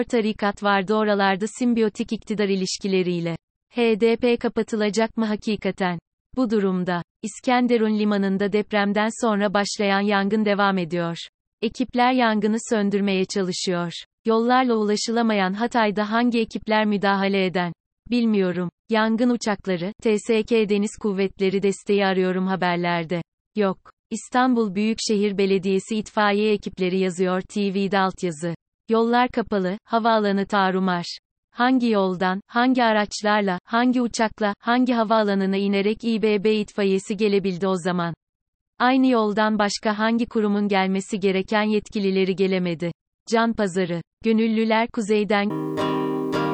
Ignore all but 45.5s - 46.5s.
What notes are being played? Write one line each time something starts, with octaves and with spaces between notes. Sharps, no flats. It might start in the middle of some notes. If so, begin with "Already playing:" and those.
Already playing: D#3 G3 C4
D#3 G3 C4
D#3 G3 A#3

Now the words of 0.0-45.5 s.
tarikat vardı oralarda simbiyotik iktidar ilişkileriyle? HDP kapatılacak mı hakikaten? Bu durumda, İskenderun limanında depremden sonra başlayan yangın devam ediyor. Ekipler yangını söndürmeye çalışıyor. Yollarla ulaşılamayan Hatay'da hangi ekipler müdahale eden? Bilmiyorum. Yangın uçakları, TSK Deniz Kuvvetleri desteği arıyorum haberlerde. Yok. İstanbul Büyükşehir Belediyesi itfaiye ekipleri yazıyor TV'de altyazı. Yollar kapalı, havaalanı tarumar. Hangi yoldan, hangi araçlarla, hangi uçakla, hangi havaalanına inerek İBB itfaiyesi gelebildi o zaman? Aynı yoldan başka hangi kurumun gelmesi gereken yetkilileri gelemedi? Can pazarı. Gönüllüler kuzeyden